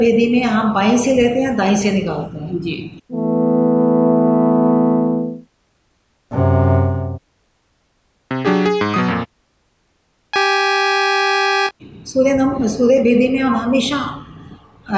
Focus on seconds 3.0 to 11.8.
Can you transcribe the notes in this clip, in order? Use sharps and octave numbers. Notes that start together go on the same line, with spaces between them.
E3 A3 B3
F#2 C3
C3
F#3 D4 G4 G#4
G#4
G#2
B2 F#3 D#6
F2 A#2
G4 G#5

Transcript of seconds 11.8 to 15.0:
सूर्य नम सूर्य भेदी में हम हमेशा